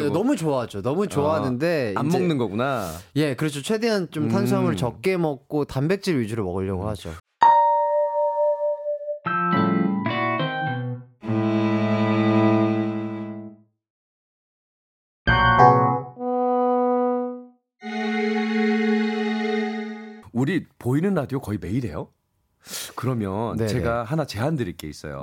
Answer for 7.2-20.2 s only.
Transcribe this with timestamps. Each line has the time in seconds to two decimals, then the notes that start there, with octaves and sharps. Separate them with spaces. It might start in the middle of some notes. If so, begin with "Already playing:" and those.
7.43 D5 A#5
9.26 F3 E6 G6
9.53 A2 C#3 G3 A5 B5
10.06 A#2 E4 F#4 D5
10.39 D#3 C4 G5
10.67 B2
11.24 A2 G#3 E4
15.27 B1 A#2 F3 F#3 F#6 G6
15.59 C3 F#4 G#4 B4
16.19 B3
17.78 A3 G#4 F#5 A#6 C7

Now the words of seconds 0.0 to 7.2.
아니요. 너무 좋아하죠. 너무 좋아하는데. 안 이제- 먹는 거구나. 예, 그렇죠. 최대한 좀 탄수화물을 적게 먹고 단백질 위주로 먹으려고 하죠.